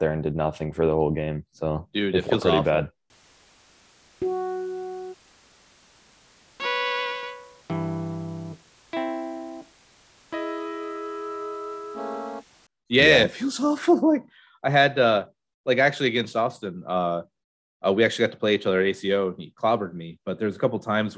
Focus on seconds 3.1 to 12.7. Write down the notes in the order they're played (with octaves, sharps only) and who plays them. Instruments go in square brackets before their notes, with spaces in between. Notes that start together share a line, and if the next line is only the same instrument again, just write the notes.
[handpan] F#4
[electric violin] B4 C#5
[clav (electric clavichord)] G2 E3
C4 E4
[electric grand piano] E4 D#5 [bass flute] G#4 [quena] E6
[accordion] A3 A#3 C#4